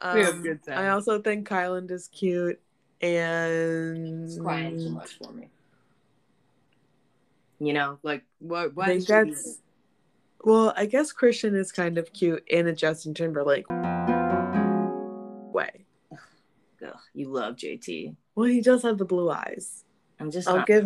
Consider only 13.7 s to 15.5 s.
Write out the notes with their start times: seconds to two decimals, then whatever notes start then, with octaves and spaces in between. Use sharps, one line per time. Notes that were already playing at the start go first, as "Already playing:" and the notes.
Already playing: F3 B3 F4
13.83 F2
14.07 F3 B3 F4
14.30 F#2
14.53 F3 G#3 C#4 G#4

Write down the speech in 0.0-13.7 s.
We have um, good times. I also think Kyland is cute, and It's crying too much for me. You know, like what? I What? think that's well. I guess Christian is kind of cute in a Justin Timberlake